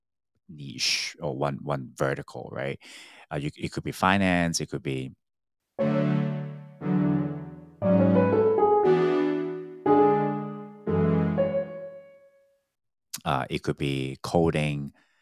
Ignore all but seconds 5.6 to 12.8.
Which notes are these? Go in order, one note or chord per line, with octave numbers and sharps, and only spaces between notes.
D3 F#3 A3 C#5
E2 D3 F#3
G#2 F#3 C#4 D5
C#5
B4
A4
G#4
E3 B3 D4 F#4
D3 G#3 D4 G#4
F#2 E3 G#3 A4
C#5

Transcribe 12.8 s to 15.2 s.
uh, it could be coding,